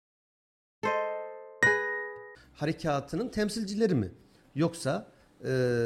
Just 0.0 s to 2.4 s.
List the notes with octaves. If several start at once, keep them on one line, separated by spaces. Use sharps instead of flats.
A4 C5 D#5
G#4 B4 A#6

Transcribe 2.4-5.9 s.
Harekatı'nın temsilcileri mi? Yoksa e,